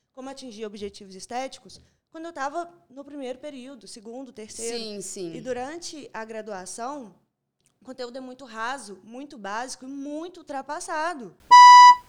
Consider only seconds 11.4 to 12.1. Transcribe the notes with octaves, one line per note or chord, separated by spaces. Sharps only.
B5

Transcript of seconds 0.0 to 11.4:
como atingir objetivos estéticos quando eu estava no primeiro período, segundo, terceiro. Sim, sim. E durante a graduação, o conteúdo é muito raso, muito básico e muito ultrapassado.